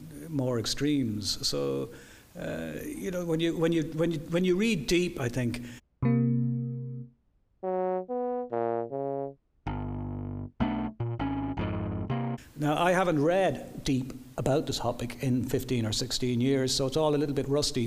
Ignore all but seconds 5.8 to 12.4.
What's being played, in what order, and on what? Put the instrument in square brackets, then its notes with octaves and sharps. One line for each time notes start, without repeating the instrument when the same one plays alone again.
[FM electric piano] C3 A#3
[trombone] F#3
B3
A#2
C#3
[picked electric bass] G1
B1 A3 B3 D4
A#2
G#1 C#4
G#1 F2 G#2
C3 A#3